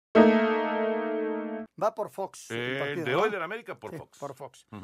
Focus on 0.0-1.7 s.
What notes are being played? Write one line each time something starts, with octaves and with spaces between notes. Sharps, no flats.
A3 A#3 D#4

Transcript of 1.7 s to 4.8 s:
Va por Fox. Eh, partido, de ¿no? hoy de la América por Sí, Fox. Por Fox.